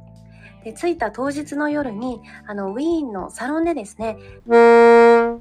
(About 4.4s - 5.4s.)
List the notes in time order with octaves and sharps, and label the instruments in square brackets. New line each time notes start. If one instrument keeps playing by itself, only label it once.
[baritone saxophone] A#3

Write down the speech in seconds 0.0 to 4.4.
で着いた当日の夜にあのウィーンのサロンでですね